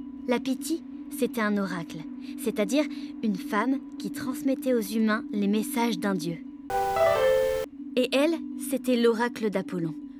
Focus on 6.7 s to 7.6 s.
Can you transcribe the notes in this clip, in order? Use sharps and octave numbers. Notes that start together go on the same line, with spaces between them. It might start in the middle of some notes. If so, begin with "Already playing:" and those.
Already playing: G4 B4
E5
D5
A4 C5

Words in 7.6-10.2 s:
Et elle, c'était l'oracle d'Apollon,